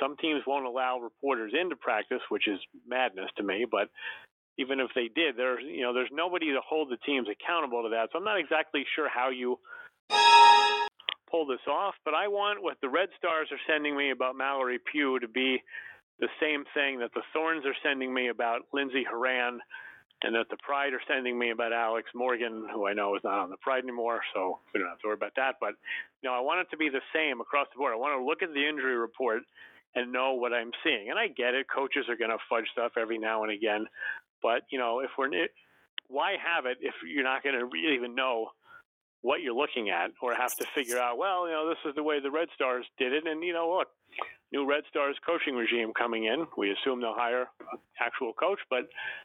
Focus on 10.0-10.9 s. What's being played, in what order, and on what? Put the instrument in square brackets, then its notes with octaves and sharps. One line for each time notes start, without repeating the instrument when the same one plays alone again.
[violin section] G#4 A#5 D#6 E6 G#6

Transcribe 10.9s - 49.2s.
pull this off, but I want what the Red Stars are sending me about Mallory Pugh to be the same thing that the Thorns are sending me about Lindsay Horan and that the Pride are sending me about Alex Morgan, who I know is not on the Pride anymore, so we don't have to worry about that. But you know, I want it to be the same across the board. I want to look at the injury report and know what I'm seeing. And I get it; coaches are going to fudge stuff every now and again. But you know, if we're why have it if you're not going to really even know what you're looking at or have to figure out, well, you know, this is the way the Red Stars did it. And, you know, look, new Red Stars coaching regime coming in. We assume they'll hire actual coach, but,